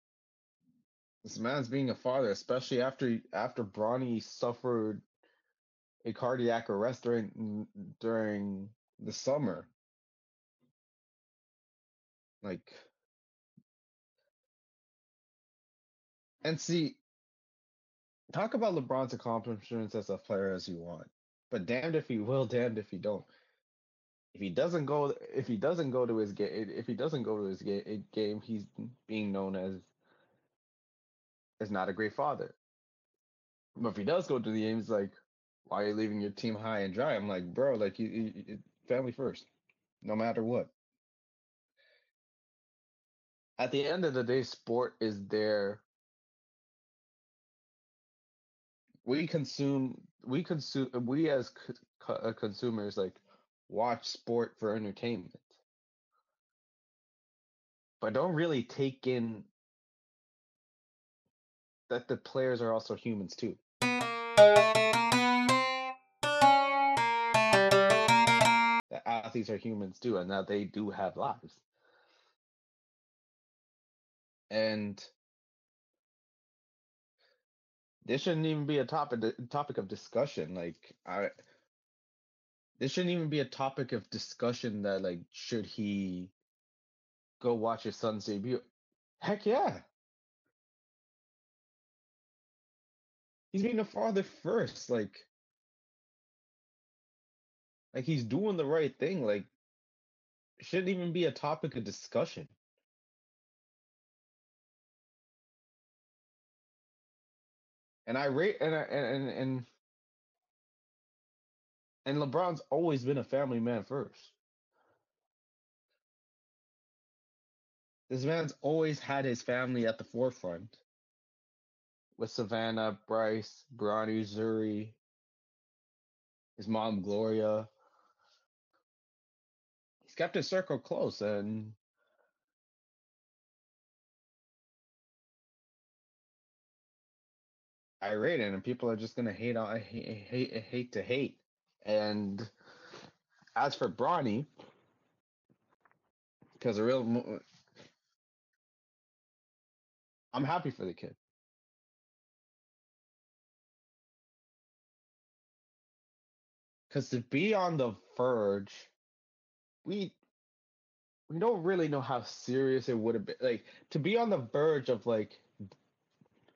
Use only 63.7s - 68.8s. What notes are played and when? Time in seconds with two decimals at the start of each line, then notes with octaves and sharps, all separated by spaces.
63.82 B3
64.01 A#3
64.37 G#3
64.56 A3
64.75 A3
64.93 A#3
65.12 B3
65.49 C4
66.23 D4
66.41 C#4
66.97 A#3
67.34 A3
67.53 G3
67.71 G3
67.90 A3
68.08 A#3
68.27 A#3
68.41 A3
68.45 A#3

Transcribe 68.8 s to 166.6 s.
That athletes are humans too, and that they do have lives. And this shouldn't even be a topic topic of discussion. Like I this shouldn't even be a topic of discussion that like should he go watch his son's debut? Heck yeah. He's being a father first, like like he's doing the right thing. Like shouldn't even be a topic of discussion. And I rate and I, and and and LeBron's always been a family man first. This man's always had his family at the forefront. With Savannah, Bryce, Bronny, Zuri, his mom Gloria. Kept his circle close and irate and people are just gonna hate on hate, hate hate to hate. And as for Bronny, because a real, I'm happy for the kid. Because to be on the verge, we we don't really know how serious it would have been. Like to be on the verge of like